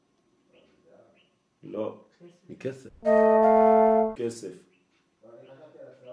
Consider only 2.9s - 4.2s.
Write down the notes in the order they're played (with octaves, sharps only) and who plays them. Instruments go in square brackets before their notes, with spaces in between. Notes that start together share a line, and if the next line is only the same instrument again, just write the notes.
[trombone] A3 [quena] D#5
[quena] F5